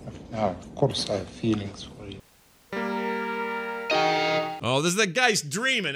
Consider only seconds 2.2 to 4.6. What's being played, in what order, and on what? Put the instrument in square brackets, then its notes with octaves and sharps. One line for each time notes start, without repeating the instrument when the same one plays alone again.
[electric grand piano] G3 A#3 [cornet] A#4
[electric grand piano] D#4 F#4 G#4 [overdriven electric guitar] D#5 G5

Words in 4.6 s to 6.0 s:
Oh, this is that guy's dreaming.